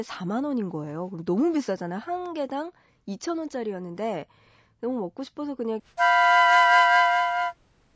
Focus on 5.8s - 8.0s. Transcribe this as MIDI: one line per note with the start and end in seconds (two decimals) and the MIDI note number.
5.98 7.47 77
5.98 7.47 83
5.98 7.47 91